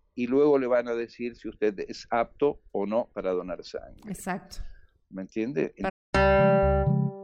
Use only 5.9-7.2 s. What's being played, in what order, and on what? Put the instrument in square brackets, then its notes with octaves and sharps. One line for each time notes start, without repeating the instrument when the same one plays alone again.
[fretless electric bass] C#2 [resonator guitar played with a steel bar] G3
[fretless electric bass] C#3 F3 G#3
C#2
C#3 F3 G#3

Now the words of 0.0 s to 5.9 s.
y luego le van a decir si usted es apto o no para donar sangre. Exacto. ¿Me entiende?